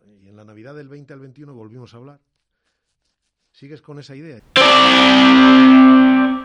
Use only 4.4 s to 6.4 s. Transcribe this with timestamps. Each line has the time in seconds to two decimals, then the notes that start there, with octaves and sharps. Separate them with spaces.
4.57 C4 D5